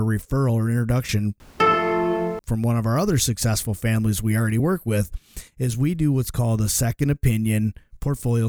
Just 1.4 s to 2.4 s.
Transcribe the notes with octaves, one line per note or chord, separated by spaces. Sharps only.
F3 A3 F4 A4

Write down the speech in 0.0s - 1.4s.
referral or introduction